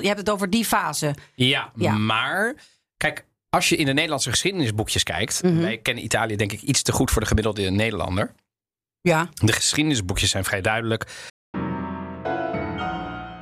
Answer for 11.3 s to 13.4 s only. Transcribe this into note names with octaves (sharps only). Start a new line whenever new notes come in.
F2 C3 D#3 F#3 G3
C#4 E4 F4 A4 B4 F#5
E2 G2 C#7
A#1 F#5 D#6 F6 G7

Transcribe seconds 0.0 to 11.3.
Je hebt het over die fase. Ja, Ja. maar kijk, als je in de Nederlandse geschiedenisboekjes kijkt. Mhm. Wij kennen Italië denk ik iets te goed voor de gemiddelde Nederlander. Ja, De geschiedenisboekjes zijn vrij duidelijk.